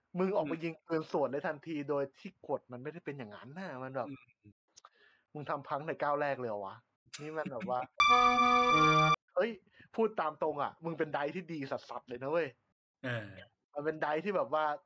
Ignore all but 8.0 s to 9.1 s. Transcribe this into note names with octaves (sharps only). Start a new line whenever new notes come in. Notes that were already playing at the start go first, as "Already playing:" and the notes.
Already playing: D6
B3
B3
D#3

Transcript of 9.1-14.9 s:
เอ้ยพูดตามตรงอะ มึงเป็นไดที่ดีสัสๆเลยนะเว้ยเออมันเป็นไดที่แบบว่า